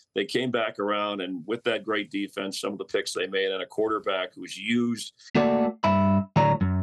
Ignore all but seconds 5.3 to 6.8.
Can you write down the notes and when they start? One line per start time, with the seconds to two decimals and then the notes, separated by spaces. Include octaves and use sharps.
5.35 A3 A#3 F#4 A4 D5
5.84 G2 E5 B5
6.36 D2 A2 F#3 C#5 D5 A#5
6.61 F#2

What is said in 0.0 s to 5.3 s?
They came back around, and with that great defense, some of the picks they made, and a quarterback who was used